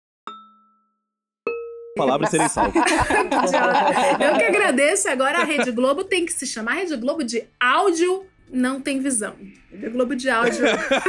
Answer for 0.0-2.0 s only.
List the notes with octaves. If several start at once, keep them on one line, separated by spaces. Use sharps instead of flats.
E6
A#4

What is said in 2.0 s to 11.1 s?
palavra e serei salvo. Eu que agradeço. Agora a Rede Globo tem que se chamar Rede Globo de áudio não tem visão. Rede Globo de áudio.